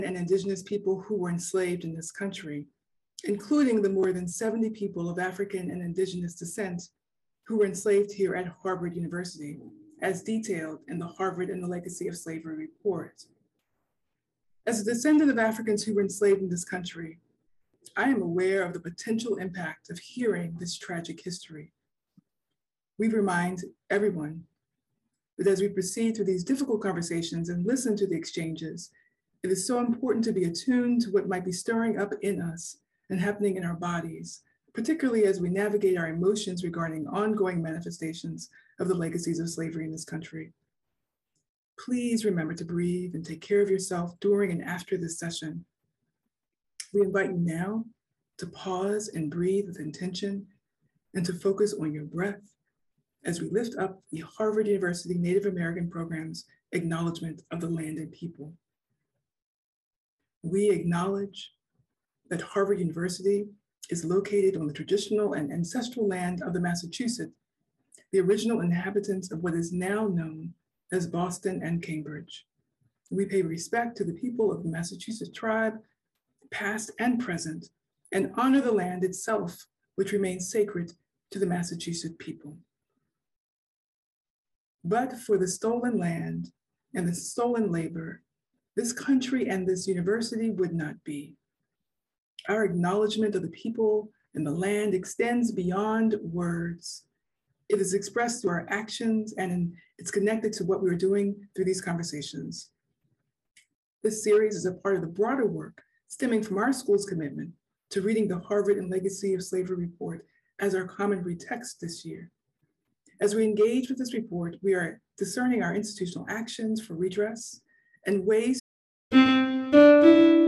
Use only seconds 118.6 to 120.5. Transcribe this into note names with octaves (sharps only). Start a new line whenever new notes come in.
C4
D4
E4